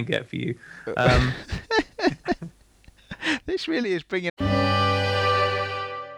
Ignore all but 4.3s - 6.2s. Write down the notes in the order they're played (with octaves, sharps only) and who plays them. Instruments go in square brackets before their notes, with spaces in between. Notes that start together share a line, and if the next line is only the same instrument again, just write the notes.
[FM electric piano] G2 [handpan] C#4 [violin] G4 B4 [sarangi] D5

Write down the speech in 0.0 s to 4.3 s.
to get for you. Um, this really is bringing